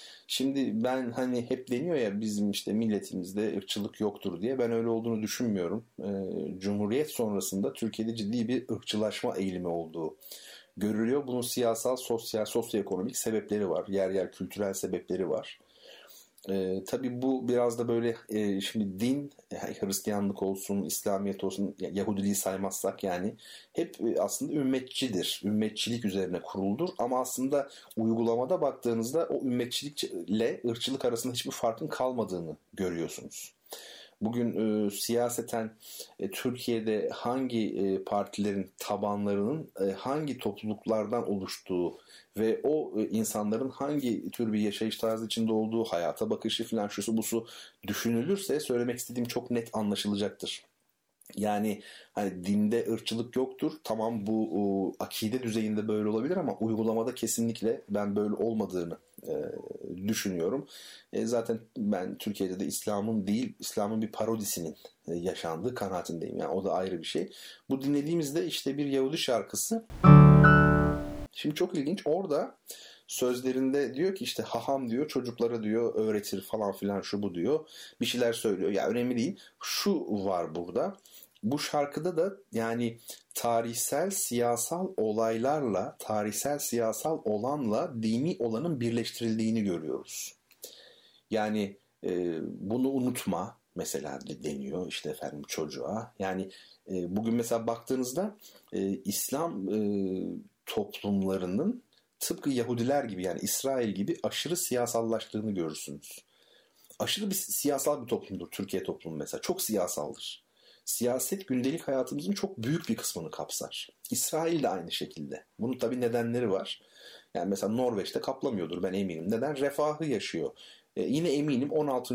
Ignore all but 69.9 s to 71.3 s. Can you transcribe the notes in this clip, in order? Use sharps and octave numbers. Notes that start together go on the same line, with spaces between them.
D2 D3 F#3 D6 E6
E6 F#6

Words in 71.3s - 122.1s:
Şimdi çok ilginç. Orada sözlerinde diyor ki işte haham diyor çocuklara diyor öğretir falan filan şu bu diyor. Bir şeyler söylüyor. Ya önemli değil. Şu var burada bu şarkıda da yani tarihsel siyasal olaylarla, tarihsel siyasal olanla dini olanın birleştirildiğini görüyoruz. Yani e, bunu unutma mesela deniyor işte efendim çocuğa. Yani e, bugün mesela baktığınızda e, İslam e, toplumlarının tıpkı Yahudiler gibi yani İsrail gibi aşırı siyasallaştığını görürsünüz. Aşırı bir siyasal bir toplumdur Türkiye toplumu mesela. Çok siyasaldır. Siyaset gündelik hayatımızın çok büyük bir kısmını kapsar. İsrail de aynı şekilde. Bunun tabii nedenleri var. Yani mesela Norveç'te kaplamıyordur ben eminim. Neden? Refahı yaşıyor. E, yine eminim 16.